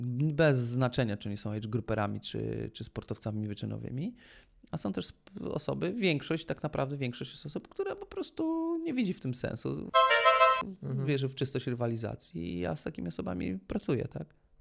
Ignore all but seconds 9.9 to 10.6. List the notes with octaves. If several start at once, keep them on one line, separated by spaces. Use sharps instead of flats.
C5 E5
A#4 D5
C5 E5
C5 E5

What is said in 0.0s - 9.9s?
bez znaczenia, czy oni są age grouperami, czy, czy sportowcami wyczynowymi, a są też osoby, większość, tak naprawdę większość jest osób, które po prostu nie widzi w tym sensu,